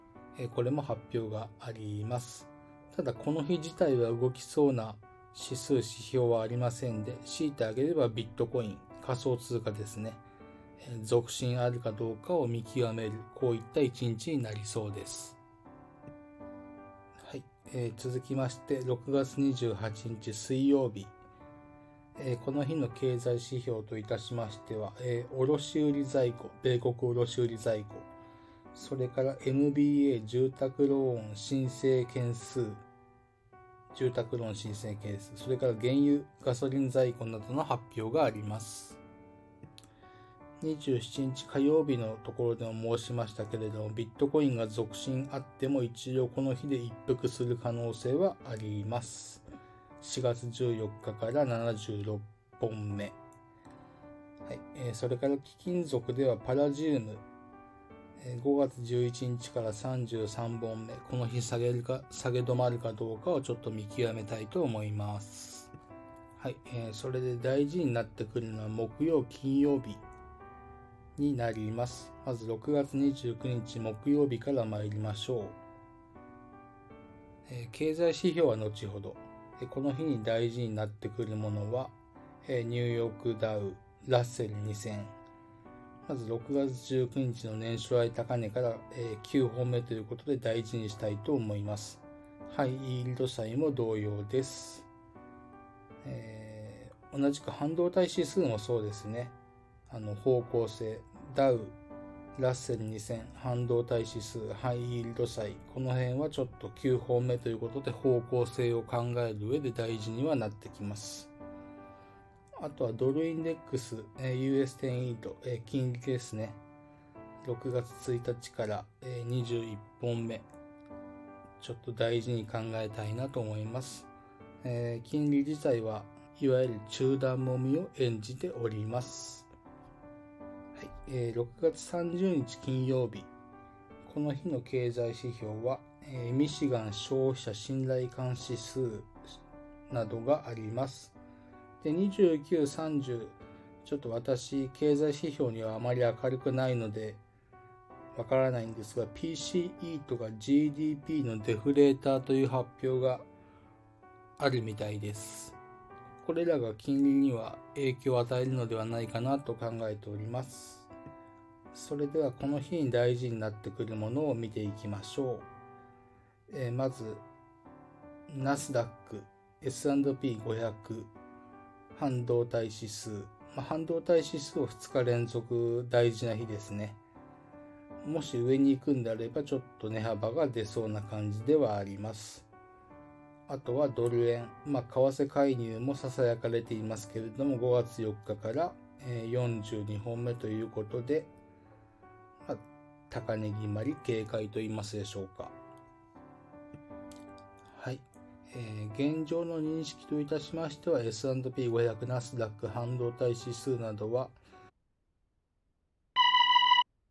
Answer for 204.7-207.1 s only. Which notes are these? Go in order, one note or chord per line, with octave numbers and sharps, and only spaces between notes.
B5